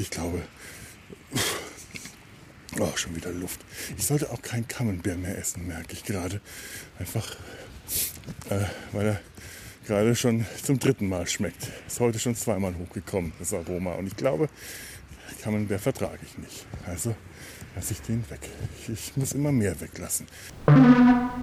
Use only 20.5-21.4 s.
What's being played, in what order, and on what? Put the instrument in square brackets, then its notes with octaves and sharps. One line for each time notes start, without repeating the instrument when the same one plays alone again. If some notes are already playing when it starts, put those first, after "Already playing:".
[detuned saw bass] D3
C4
B3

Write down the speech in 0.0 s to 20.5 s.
Ich glaube, oh, schon wieder Luft. Ich sollte auch kein Camembert mehr essen, merke ich gerade. Einfach, äh, weil er gerade schon zum dritten Mal schmeckt. Ist heute schon zweimal hochgekommen, das Aroma. Und ich glaube, Camembert vertrage ich nicht. Also lasse ich den weg. Ich, ich, muss immer mehr weglassen.